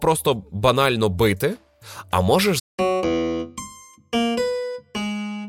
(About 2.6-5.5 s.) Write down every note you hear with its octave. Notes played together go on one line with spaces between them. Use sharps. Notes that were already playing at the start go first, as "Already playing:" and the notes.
F#3
E2
C6
A#3
B4
G#3